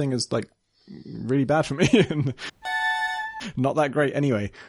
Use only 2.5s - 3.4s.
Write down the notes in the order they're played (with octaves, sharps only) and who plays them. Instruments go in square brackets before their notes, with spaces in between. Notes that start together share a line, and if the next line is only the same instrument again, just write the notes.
[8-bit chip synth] F#5 [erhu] A5 [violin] A6